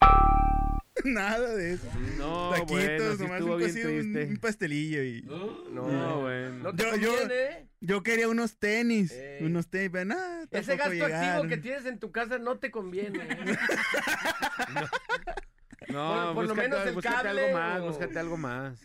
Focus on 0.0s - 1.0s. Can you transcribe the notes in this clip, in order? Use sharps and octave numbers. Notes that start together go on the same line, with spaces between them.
D1 G5 D6 E6